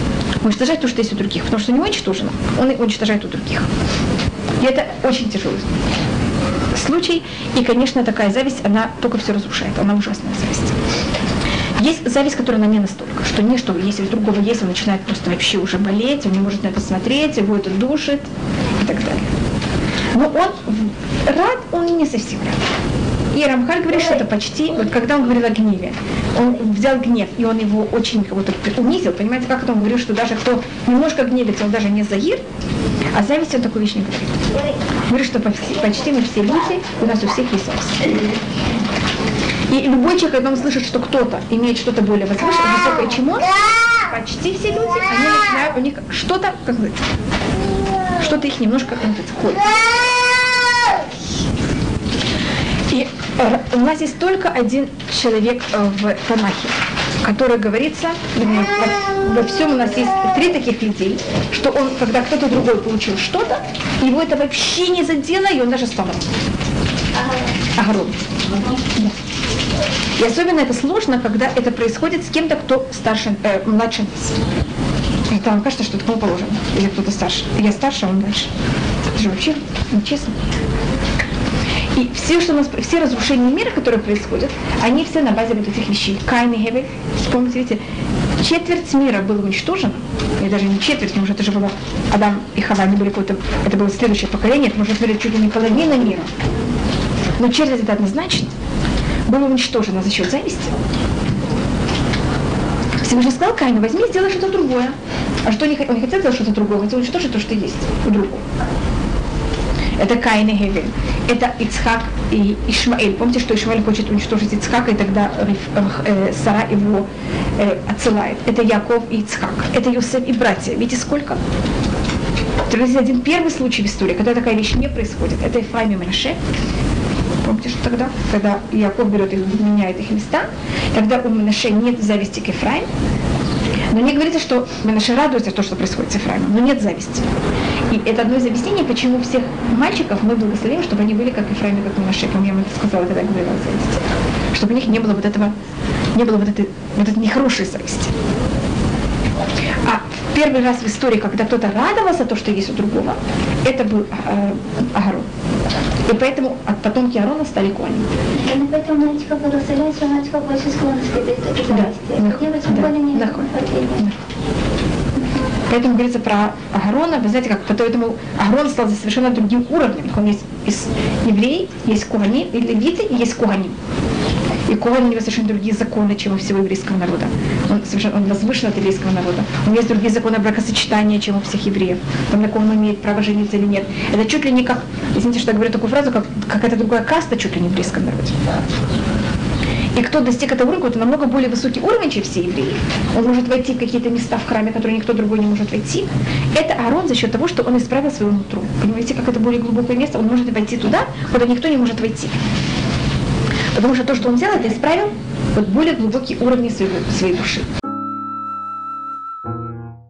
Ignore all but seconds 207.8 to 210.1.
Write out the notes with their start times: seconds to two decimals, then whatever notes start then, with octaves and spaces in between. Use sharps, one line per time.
207.83 G#2 C#4 E6
209.44 E2 A#2